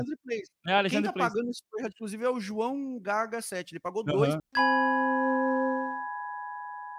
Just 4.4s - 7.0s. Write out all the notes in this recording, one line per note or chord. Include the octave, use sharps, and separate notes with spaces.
C4 G#5 B5 G#6